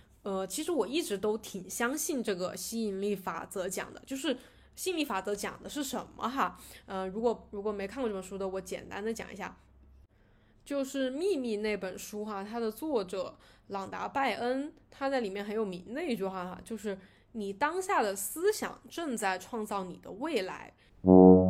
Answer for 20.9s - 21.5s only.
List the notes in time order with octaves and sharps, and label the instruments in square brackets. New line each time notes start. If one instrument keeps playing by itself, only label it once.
[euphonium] F#2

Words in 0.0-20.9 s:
呃，其实我一直都挺相信这个吸引力法则讲的，就是吸引力法则讲的是什么哈？呃，如果如果没看过这本书的，我简单的讲一下。就是《秘密》那本书哈，它的作者朗达·拜恩，他在里面很有名的一句话哈，就是你当下的思想正在创造你的未来，